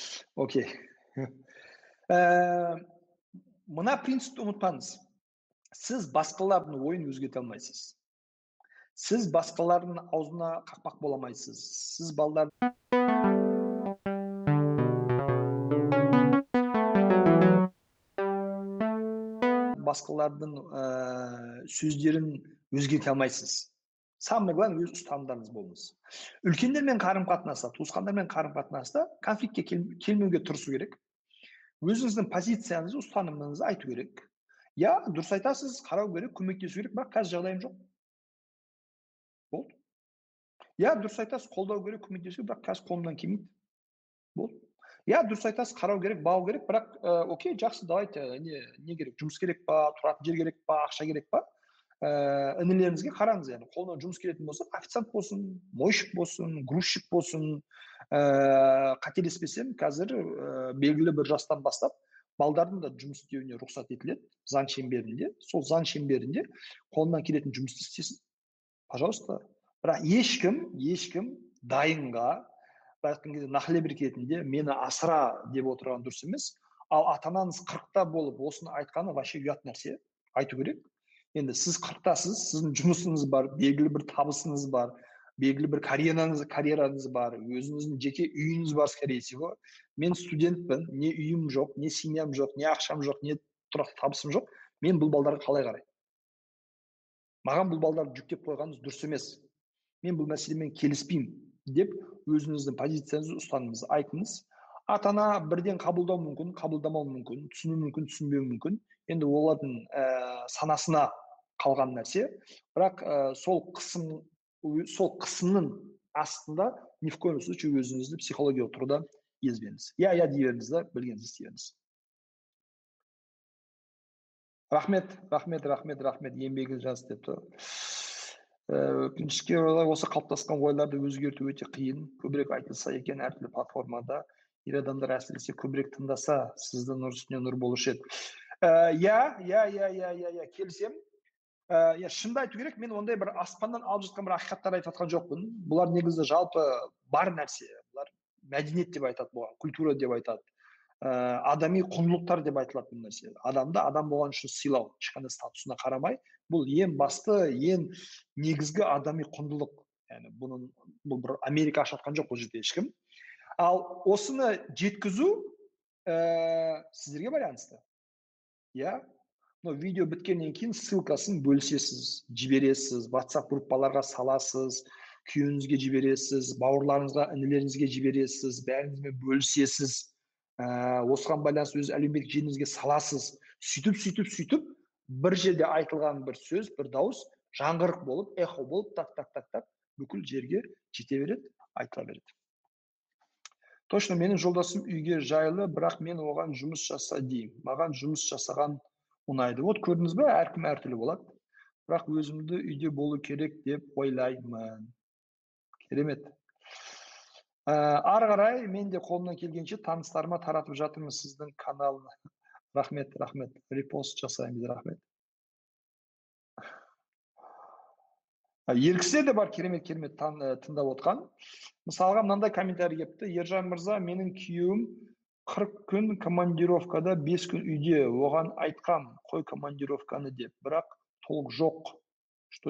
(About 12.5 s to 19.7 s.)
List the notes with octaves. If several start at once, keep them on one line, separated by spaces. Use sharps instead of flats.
B3
B3
A3
G3
G3
G3
D3
B2
B2
C#3
B2
D3
C#4
B3
C#4
B3
A3
G3
F#3
E3
F#3
G3
A3
B3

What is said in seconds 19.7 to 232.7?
басқалардың ә, сөздерін өзгерте алмайсыз. Самое главное өз ұстанымдарыңыз болыңыз. Үлкендермен қарым қатынаста туысқандармен қарым қатынаста конфликтке келмеуге тырысу керек. Өзіңіздің позицияңызды ұстанымыңызды айту керек. Иә дұрыс айтасыз қарау керек көмектесу керек бірақ қазір жағдайым жоқ. Болды. Иә дұрыс айтасыз қолдау керек көмектесу керек бірақ қазір қолымнан келмейді. Болды. Иә дұрыс айтасыз қарау керек бағу керек бірақ ә, окей жақсы давайте не не керек жұмыс керек па тұратын жер керек па ақша керек па? Ә, інілеріңізге қараңыз яғни қолынан жұмыс келетін болса официант болсын мойщик болсын грузчик болсын ә, қателеспесем қазір ә, белгілі бір жастан бастап балдардың да жұмыс істеуіне рұқсат етіледі заң шеңберінде сол заң шеңберінде қолынан келетін жұмысты істесін пожалуйста бірақ ешкім ешкім дайынға былай айтқан кезде нахле ретінде мені асыра деп отырған дұрыс емес ал ата анаңыз қырықта болып осыны айтқаны вообще ұят нәрсе айту керек енді сіз қырықтасыз сіздің жұмысыңыз бар белгілі бір табысыңыз бар белгілі бір карьераңыз карьераңыз бар өзіңіздің жеке үйіңіз бар скорее всего. Мен студентпін не үйім жоқ не семьям жоқ не ақшам жоқ не тұрақты табысым жоқ. Мен бұл балдарға қалай қараймын? Маған бұл балдарды жүктеп қойғаныңыз дұрыс емес. Мен бұл мәселемен келіспеймін деп өзіңіздің позицияңызды ұстаныңыз айтыңыз. Ата ана бірден қабылдау мүмкін қабылдамауы мүмкін түсіну мүмкін түсінбеуі мүмкін. Енді олардың ә, санасына қалған нәрсе. Бірақ ә, сол қысым сол қысымның астында ни в коем случае өзіңізді психологиялық тұрғыда езбеңіз. Иә иә дей беріңіз да білгеніңізді істей беріңіз рахмет рахмет рахмет рахмет еңбегі жаз депті. Өкінішке орай осы қалыптасқан ойларды өзгерту өте қиын. Көбірек айтылса екен әртүрлі платформада. Ер адамдар әсіресе көбірек тыңдаса сіздің нұр үстіне нұр болушы еді. Иә иә иә иә иә иә келісемін. Ә, шынымды айту керек мен ондай бір аспаннан алып жатқан бір ақиқаттар айтып жатқан жоқпын. Бұлар негізі жалпы бар нәрсе. Бұлар мәдениет деп айтады бұған культура деп айтады. Ә, адами құндылықтар деп айтылады бұл нәрсе. Адамды адам болған үшін сыйлау ешқандай статусына қарамай бұл ең басты ең негізгі адами құндылық. Яғни бұның бұл бір америка ашып жатқан жоқ бұл жерде ешкім. Ал осыны жеткізу ә, сіздерге байланысты. Иә? Мынау видео біткеннен кейін ссылкасын бөлісесіз жібересіз ватсап группаларға саласыз күйеуіңізге жібересіз бауырларыңызға інілеріңізге жібересіз бәріңізбен бөлісесіз. Ә, осыған байланысты өз әлеуметтік желіңізге саласыз. Сөйтіп сөйтіп сөйтіп бір жерде айтылған бір сөз бір дауыс жаңғырық болып эхо болып так так так так бүкіл жерге жете береді айтыла береді. Точно менің жолдасым үйге жайлы бірақ мен оған жұмыс жаса деймін маған жұмыс жасаған ұнайды вот көрдіңіз ба әркім әртүрлі болады бірақ өзімді үйде болу керек деп ойлаймын керемет ә, ары қарай мен де қолымнан келгенше таныстарыма таратып жатырмын сіздің каналны рахмет рахмет репост жасаймыз рахмет еркісі де бар керемет керемет тыңдап отқан мысалға мынандай комментарий келіпті ержан мырза менің күйеуім қырық күн командировкада бес күн үйде. Оған айтқам қой командировканы деп. Бірақ толық жоқ что